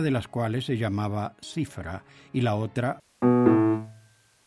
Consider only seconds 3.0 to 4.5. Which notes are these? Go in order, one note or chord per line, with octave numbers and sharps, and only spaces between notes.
B2
A2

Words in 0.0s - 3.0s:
de las cuales se llamaba Cifra y la otra